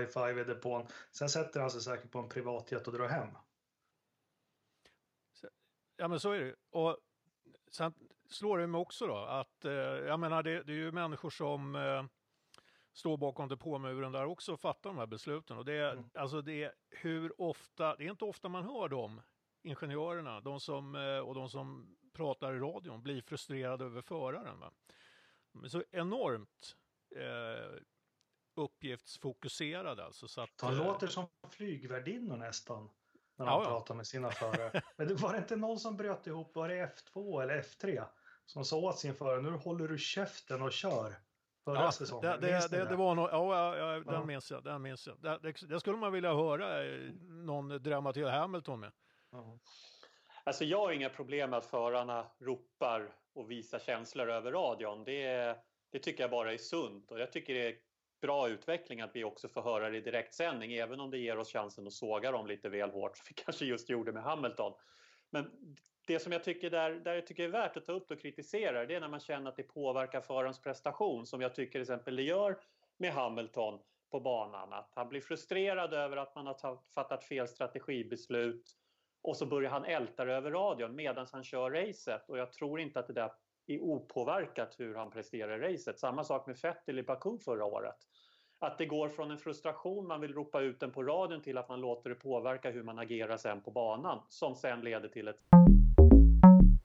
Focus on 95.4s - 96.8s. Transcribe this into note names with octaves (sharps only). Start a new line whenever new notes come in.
F3
D#1
D#2
A1
F#3
D1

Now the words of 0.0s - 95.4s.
high-five i depån. Sen sätter han sig säkert på en privatjet och drar hem. Ja, men så är det Och sen slår det mig också då att, eh, jag menar, det, det är ju människor som eh, står bakom depåmuren där också och fattar de här besluten. Och det är, mm. alltså det är hur ofta, det är inte ofta man hör dem ingenjörerna, de som, eh, och de som pratar i radion, blir frustrerade över föraren. Va? Så enormt eh, uppgiftsfokuserade alltså. Så att, de eh, låter som flygvärdinnor nästan. När de ja, pratar med sina förare. Men det var det inte någon som bröt ihop, var det F2 eller F3? Som sa åt sin förare, nu håller du käften och kör. Förra ja, säsongen. Det, det, det, det, var nog, ja, ja, den ja. minns jag. Den minns jag. Det, det, skulle man vilja höra någon dramatisera Hamilton med. Alltså jag har inga problem med att förarna ropar och visar känslor över radion. Det, det tycker jag bara är sunt och jag tycker det är bra utveckling att vi också får höra det i direktsändning även om det ger oss chansen att såga dem lite väl hårt som vi kanske just gjorde med Hamilton. Men det som jag tycker, där, där jag tycker är värt att ta upp och kritisera det är när man känner att det påverkar förarens prestation som jag tycker till exempel det gör med Hamilton på banan. Att han blir frustrerad över att man har fattat fel strategibeslut och så börjar han älta över radion medan han kör racet och jag tror inte att det där är opåverkat hur han presterar i racet. Samma sak med Vettel i Baku förra året. Att det går från en frustration man vill ropa ut den på radion till att man låter det påverka hur man agerar sen på banan som sen leder till ett